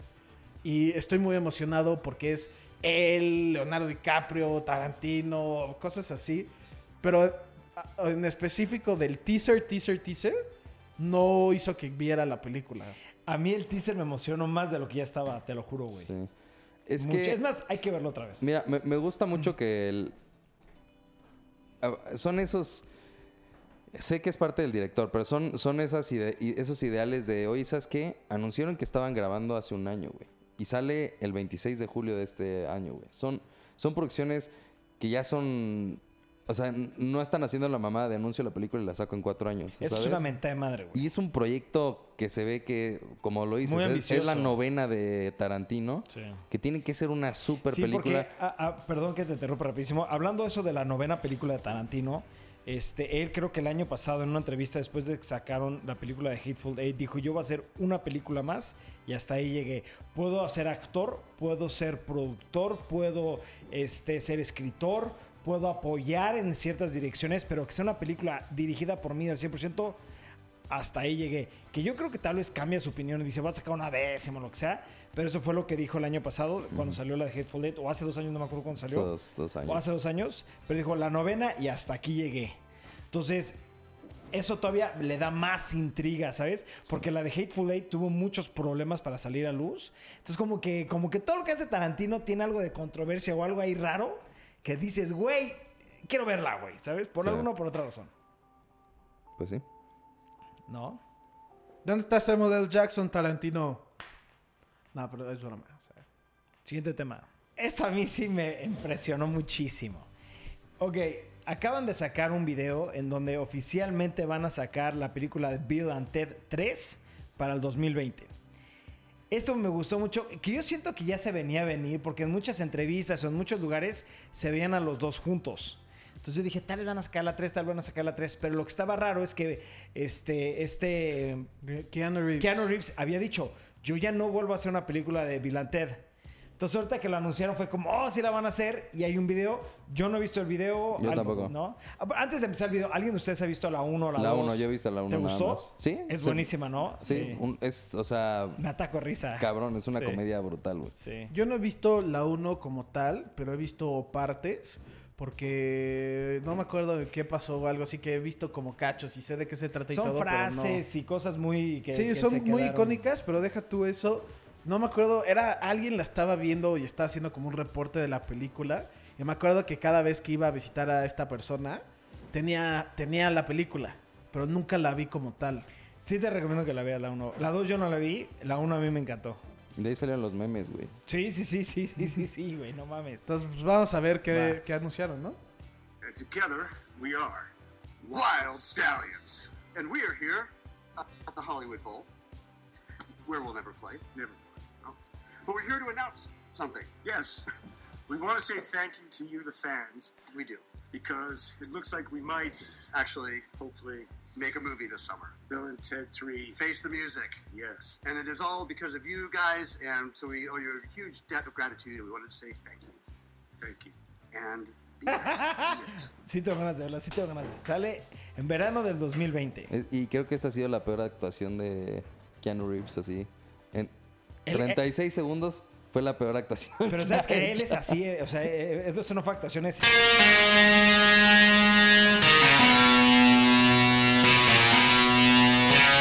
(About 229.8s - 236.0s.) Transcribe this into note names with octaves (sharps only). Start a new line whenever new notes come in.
A#3
G#3
D#3
C#3
B2
B2
A#2
B2
C#3